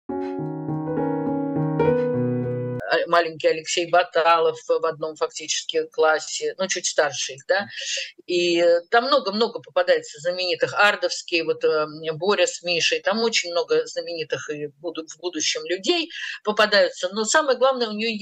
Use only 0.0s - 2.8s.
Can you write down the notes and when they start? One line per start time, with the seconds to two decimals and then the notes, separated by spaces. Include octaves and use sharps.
0.09 C#4 F#4
0.38 D#3
0.68 D#3
0.87 B4
0.97 C#4 A#4
1.26 C#4
1.56 D#3
1.79 A#4
1.85 B3 B4
2.14 B2
2.43 B3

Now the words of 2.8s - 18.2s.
маленький Алексей Баталов в одном фактически классе, ну, чуть старше их, да, и там много-много попадается знаменитых, Ардовский, вот э, Боря с Мишей, там очень много знаменитых и будут в будущем людей попадаются, но самое главное, у нее